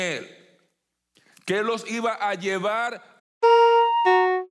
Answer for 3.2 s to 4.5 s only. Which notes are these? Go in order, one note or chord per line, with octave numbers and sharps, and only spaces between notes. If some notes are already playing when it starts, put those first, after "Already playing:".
A#4 A#5
F#4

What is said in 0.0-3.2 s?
Él. Que los iba a llevar